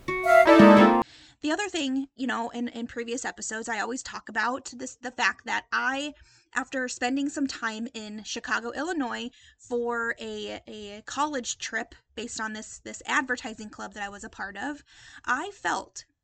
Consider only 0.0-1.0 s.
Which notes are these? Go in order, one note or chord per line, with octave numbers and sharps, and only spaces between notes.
F#4
E5 F5
D#4 E4 A4 D5
G#3 A#3
A#3 C4 F4